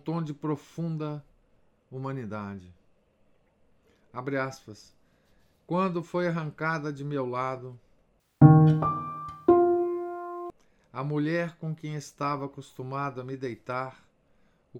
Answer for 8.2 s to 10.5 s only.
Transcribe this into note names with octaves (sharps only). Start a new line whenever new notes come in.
D#3
D6
F4